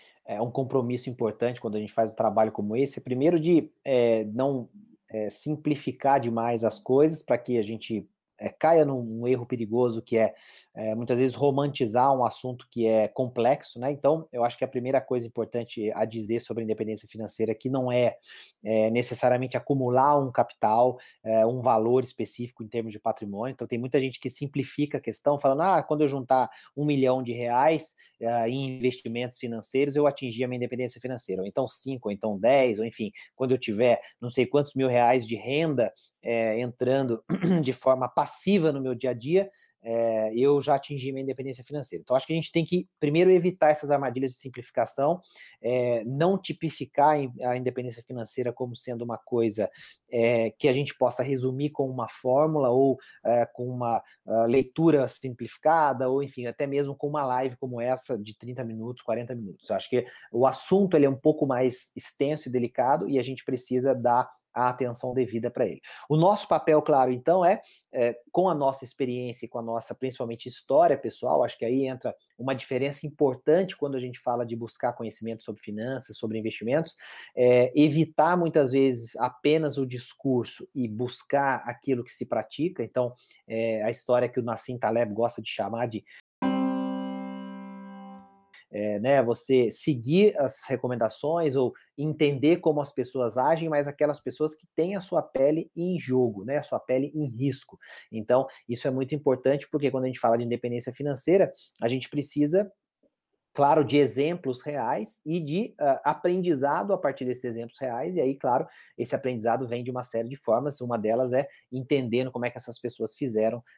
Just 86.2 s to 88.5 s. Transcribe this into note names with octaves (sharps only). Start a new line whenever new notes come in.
G3 C4